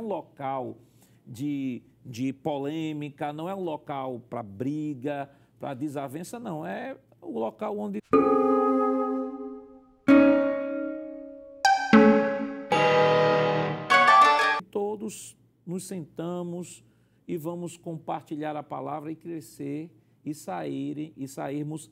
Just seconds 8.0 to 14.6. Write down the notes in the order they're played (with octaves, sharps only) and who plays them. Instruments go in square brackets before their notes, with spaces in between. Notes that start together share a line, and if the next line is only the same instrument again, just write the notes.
[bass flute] C4 [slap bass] C#4 [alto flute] G#4 [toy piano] A4
[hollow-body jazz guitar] C#4 D#4
[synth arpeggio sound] G5
[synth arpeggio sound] A3 [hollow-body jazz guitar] C#4
[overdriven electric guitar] D#3 G3 [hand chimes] B4 [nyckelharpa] D#5 [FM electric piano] G#5
[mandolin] B3 C#5 E5 F#5
E5 G5 A5 D6
D4 A4
G4 D#5 G#5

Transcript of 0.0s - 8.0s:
um local de, de polêmica, não é um local para briga, para desavença, não. É o local onde